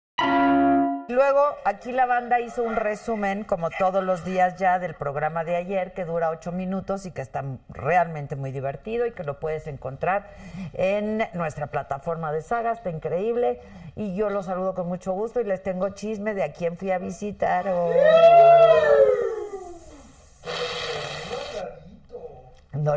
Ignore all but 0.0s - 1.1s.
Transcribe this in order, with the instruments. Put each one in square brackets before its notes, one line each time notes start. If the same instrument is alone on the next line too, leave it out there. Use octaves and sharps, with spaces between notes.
[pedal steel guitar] C#4 F4 B5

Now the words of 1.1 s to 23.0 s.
luego aquí la banda hizo un resumen, como todos los días ya, del programa de ayer, que dura ocho minutos y que está realmente muy divertido y que lo puedes encontrar en nuestra plataforma de saga. Está increíble. Y yo los saludo con mucho gusto y les tengo chisme de a quién fui a visitar. No